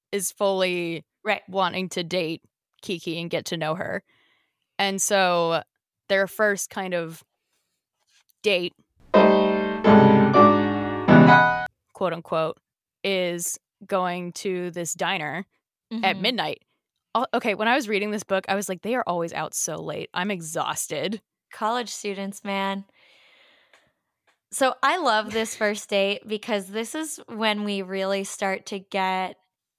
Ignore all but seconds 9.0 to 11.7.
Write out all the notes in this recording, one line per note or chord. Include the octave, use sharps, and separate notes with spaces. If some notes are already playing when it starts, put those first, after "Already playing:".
G3 A3 D#4 A4 C5 D#5
C#2 G#2 C3 G3 G#3 A4
G#2 D4 F#4 D5 D6
C#2 B2 E3 G3
D#5 F#5 G#5 B5